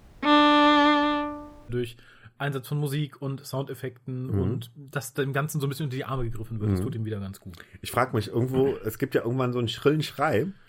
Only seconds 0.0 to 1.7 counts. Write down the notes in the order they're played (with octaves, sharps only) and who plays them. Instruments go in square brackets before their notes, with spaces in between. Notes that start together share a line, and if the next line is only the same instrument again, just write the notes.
[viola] D4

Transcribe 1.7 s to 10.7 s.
durch Einsatz von Musik und Soundeffekten und dass dem Ganzen so ein bisschen unter die Arme gegriffen wird. Das tut ihm wieder ganz gut. Ich frage mich irgendwo, es gibt ja irgendwann so einen schrillen Schrei.